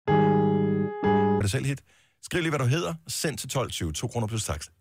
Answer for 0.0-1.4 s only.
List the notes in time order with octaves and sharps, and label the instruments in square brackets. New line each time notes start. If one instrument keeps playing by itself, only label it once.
[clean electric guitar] G#2 D#3 G3 [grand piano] G#4
[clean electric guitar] G#2 G3 D4 [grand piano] G#4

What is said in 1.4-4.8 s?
det selv hit. Skriv lige, hvad du hedder, send til 12.20, 2 kroner plus tax.